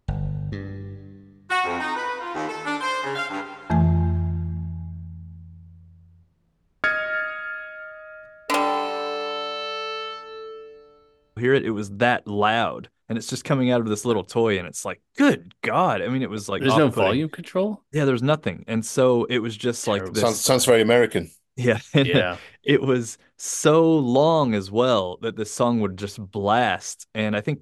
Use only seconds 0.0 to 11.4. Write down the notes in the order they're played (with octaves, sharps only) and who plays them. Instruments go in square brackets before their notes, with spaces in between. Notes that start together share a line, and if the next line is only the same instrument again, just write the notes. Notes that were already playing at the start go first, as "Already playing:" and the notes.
[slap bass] G1
G2
[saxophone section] F#4
F2
D#4
B4
F4
D#2
A4
D4
C5
C#3
F5
G2
[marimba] F2 E3 A3 G#5
[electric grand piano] D#5 D#6 F6 G#6 A6 C#7
[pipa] D3 G3 [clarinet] A4